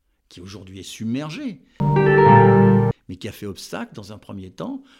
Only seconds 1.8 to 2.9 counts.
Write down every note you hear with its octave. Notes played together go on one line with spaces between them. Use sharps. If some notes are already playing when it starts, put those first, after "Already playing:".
Already playing: D3 G3 A#3 A#4
G4
A4
A#4
A#2 G3 A4